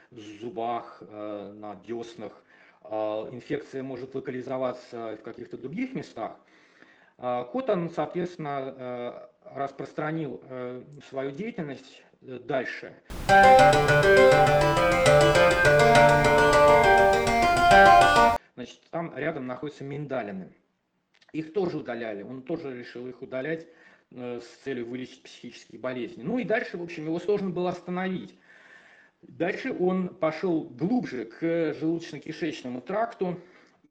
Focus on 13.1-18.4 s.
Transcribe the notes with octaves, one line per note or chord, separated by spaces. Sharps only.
G3
C4
D3
D3
D3
G3
C4
D3
D3
E4
F3
C4
D3
E4
F3
F3
D3
A#3
D3
A#3
D3
D4
D3
A#3
G3
G3
A#3
A#3
F4
F4
G3
F4
D4
A#3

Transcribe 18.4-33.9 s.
Значит, там рядом находятся миндалины. Их тоже удаляли, он тоже решил их удалять Э, с целью вылечить психические болезни. Ну и дальше, в общем, его сложно было остановить. Дальше он пошел глубже к желудочно-кишечному тракту